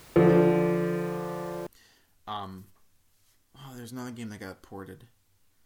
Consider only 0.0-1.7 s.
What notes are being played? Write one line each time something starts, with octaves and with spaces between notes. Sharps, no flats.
D3 F3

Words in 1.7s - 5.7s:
Um oh, there's another game that got ported.